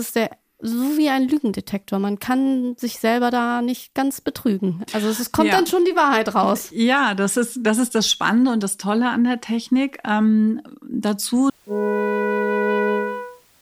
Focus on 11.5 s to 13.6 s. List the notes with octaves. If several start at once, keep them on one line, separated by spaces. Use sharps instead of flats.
G#3 B4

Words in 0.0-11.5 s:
ist der so wie ein Lügendetektor. Man kann sich selber da nicht ganz betrügen. Also es kommt ja. dann schon die Wahrheit raus. Ja, das ist, das ist das Spannende und das Tolle an der Technik. Ähm, dazu,